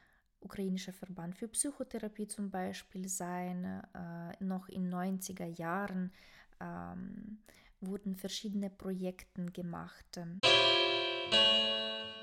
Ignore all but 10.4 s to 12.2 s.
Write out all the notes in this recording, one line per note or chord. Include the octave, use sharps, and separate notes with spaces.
C4 E4 F4 G4 C#5
A3 C#5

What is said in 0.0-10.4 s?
ukrainischer Verband für Psychotherapie zum Beispiel sein. Äh, noch in 90er Jahren ähm, wurden verschiedene Projekte gemacht, äh,